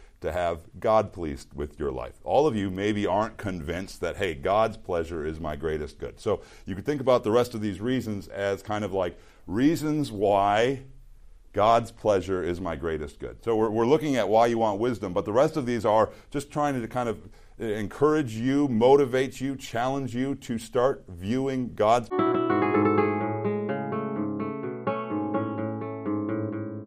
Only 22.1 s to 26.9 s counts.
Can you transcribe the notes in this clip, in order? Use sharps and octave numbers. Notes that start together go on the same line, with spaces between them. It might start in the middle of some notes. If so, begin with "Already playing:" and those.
Already playing: D4 F#4
E4
B2
E4
G#2 F#4
G#4
G#2 A4
A4
A3 G#4
A2
G#3
C#3
A3
G#2
A3
B2
A3 C#4
G#2
A2 C#4
A2
A3
G#2
A2
A2